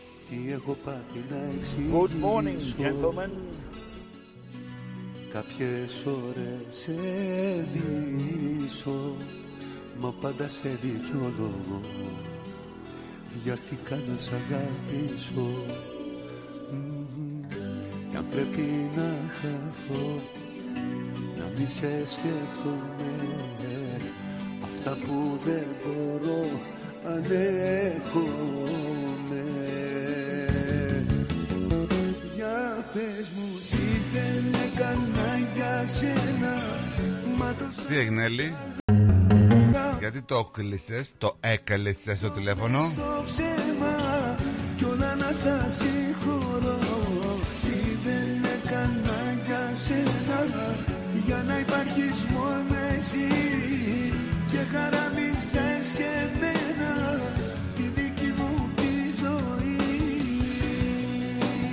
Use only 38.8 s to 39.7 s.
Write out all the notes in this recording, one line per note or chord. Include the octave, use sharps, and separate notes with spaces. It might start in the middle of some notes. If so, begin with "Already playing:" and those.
G#2
F#2
G#2
A#2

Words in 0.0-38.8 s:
Τι έχω πάθει να εξηγήσω. Good morning, gentlemen. Κάποιες ώρες σε μισώ Μα πάντα σε δίκιο λόγο. Βιαστικά να σ' αγαπήσω. Μμμ. Κι αν πρέπει να χαθώ Να μη σε σκέφτομαι. Αυτά που δεν μπορώ ανέχομαι. Για πες μου τι δεν έκανα για σένα Μα το Τι έγινε, Έλλη,